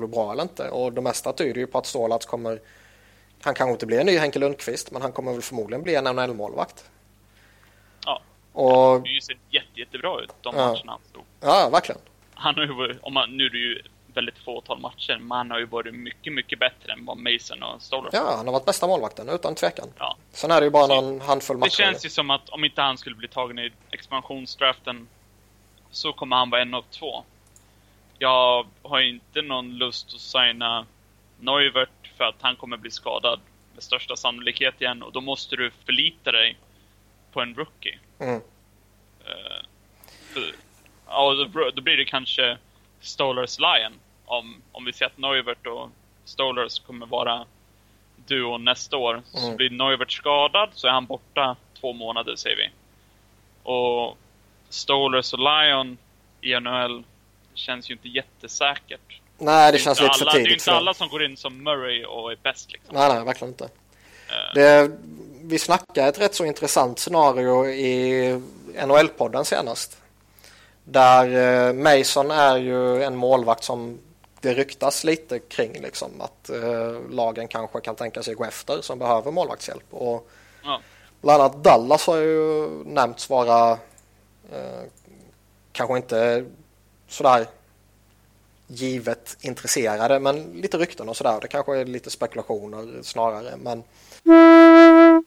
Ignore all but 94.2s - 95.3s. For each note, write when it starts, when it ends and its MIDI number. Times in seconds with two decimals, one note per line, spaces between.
94.27 95.16 64